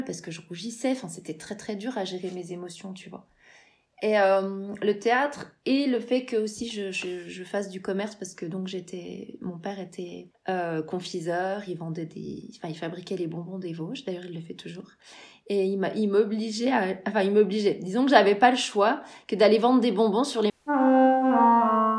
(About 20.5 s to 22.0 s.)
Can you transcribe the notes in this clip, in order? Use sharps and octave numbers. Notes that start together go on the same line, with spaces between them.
D4
C4
C4
A#3
A3